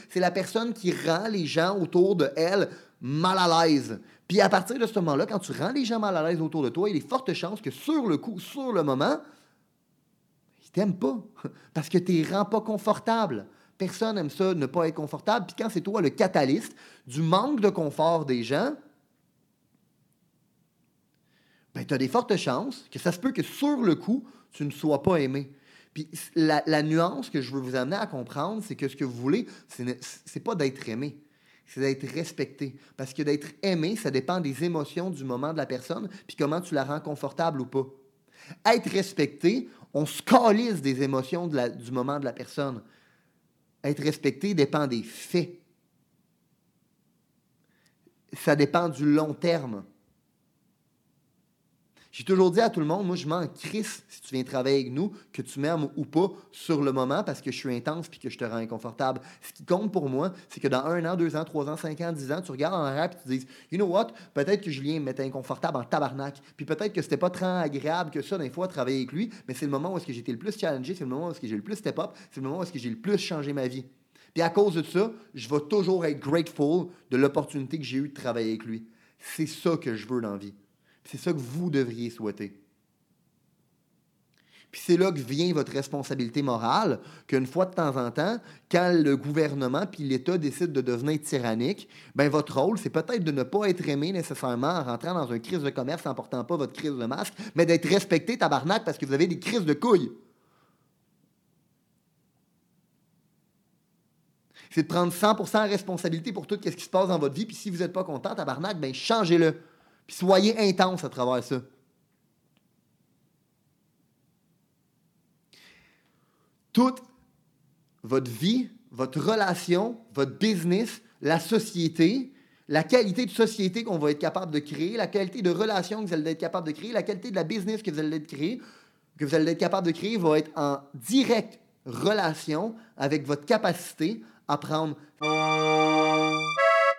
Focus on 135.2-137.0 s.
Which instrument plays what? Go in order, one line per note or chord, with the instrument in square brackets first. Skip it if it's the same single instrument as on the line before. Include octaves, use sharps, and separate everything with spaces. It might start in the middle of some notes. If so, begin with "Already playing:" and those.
[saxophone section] D#3 [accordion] D6
[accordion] C#5 E5